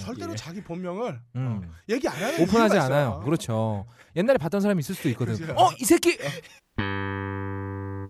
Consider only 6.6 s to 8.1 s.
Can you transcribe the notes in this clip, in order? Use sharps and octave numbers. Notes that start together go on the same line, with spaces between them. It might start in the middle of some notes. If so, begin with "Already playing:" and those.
G2